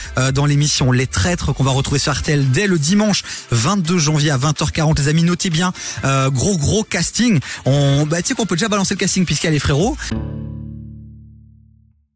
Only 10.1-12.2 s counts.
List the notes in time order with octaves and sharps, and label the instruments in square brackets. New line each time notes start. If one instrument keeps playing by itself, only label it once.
[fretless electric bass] D2 A2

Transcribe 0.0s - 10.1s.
euh, dans l'émission Les Traîtres qu'on va retrouver sur RTL dès le dimanche 22 janvier à 20h40. Les amis, notez bien, euh, gros gros casting. On, bah tu sais qu'on peut déjà balancer le casting puisqu'il y a les frérots.